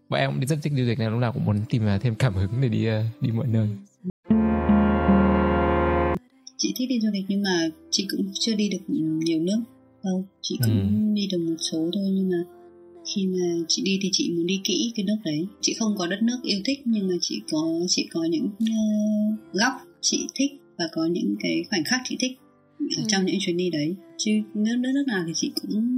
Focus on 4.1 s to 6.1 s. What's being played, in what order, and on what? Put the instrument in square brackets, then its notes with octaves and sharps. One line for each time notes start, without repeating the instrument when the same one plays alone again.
[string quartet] D#2 C#3 F3 [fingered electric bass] A3
[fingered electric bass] G#3
G3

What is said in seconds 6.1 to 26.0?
Chị thích đi du lịch nhưng mà chị cũng chưa đi được nhiều nước. Đâu chị cũng đi được một số thôi nhưng mà khi mà chị đi thì chị muốn đi kỹ cái nước đấy chị không có đất nước yêu thích nhưng mà chị có chị có những uh, góc chị thích và có những cái khoảnh khắc chị thích ở Ừ. trong những chuyến đi đấy chứ nước nước nước nào thì chị cũng